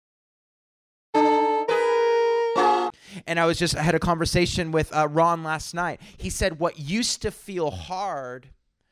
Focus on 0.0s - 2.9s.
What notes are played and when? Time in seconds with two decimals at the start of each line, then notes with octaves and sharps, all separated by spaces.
1.15 D4 A4
1.69 G#4 A#4 B4
2.56 A#3 F4 G#4